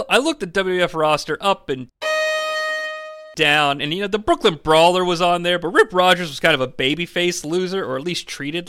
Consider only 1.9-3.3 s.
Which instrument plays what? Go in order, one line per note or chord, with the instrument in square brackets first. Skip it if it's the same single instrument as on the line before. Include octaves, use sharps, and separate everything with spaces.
[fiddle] D#5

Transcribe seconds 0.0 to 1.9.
I looked the WWF roster up and